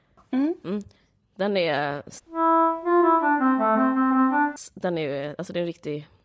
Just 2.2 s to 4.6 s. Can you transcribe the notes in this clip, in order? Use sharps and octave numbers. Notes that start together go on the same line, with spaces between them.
E4
F4
E4
D4
C4
A3
C4
C4
C4
D4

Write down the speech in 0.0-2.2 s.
Mm. mm. Den är,